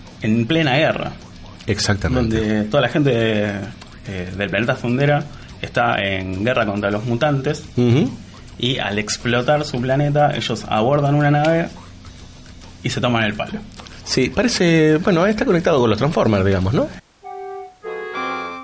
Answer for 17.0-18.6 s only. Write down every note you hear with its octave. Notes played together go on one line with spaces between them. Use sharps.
G4 F#5
F3 G#3 B3 F#4 G#4 A4
F2 C4 D6 F6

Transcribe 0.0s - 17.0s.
en plena guerra. Exactamente. Donde toda la gente eh, del planeta Fundera está en guerra contra los mutantes y al explotar su planeta ellos abordan una nave y se toman el palo. Sí, parece, bueno, está conectado con los Transformers, digamos, ¿no?